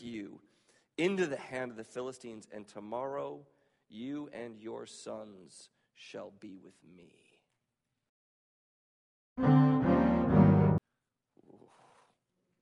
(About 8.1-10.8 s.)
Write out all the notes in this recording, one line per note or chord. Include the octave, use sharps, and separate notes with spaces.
D3 C4
D#2 F3 G3 A#3 C4 C#4
G#1 E2 D#3 F#3 G3 A#3